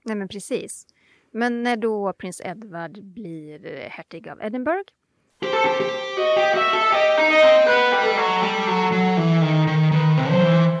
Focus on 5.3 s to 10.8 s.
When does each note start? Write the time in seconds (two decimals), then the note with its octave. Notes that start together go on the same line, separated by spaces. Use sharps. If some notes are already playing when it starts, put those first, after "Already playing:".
5.43 G4 C5
5.53 A4
5.65 G4
5.80 G4
6.17 F#4 D#5
6.36 G4
6.54 F#4 E5
6.73 A4
6.92 G4 D#5
7.18 D#4
7.29 D#5
7.42 C4
7.67 B3 B4
7.92 G3
8.04 A4
8.17 F#3
8.42 G3
8.67 F#3
8.92 F#3
9.17 E3
9.41 D#3
9.67 D#3
9.92 D#3 B4
10.17 C3
10.29 F#3 C5
10.42 E3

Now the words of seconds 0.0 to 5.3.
Nej men precis. Men när då prins Edward blir hertig av Edinburgh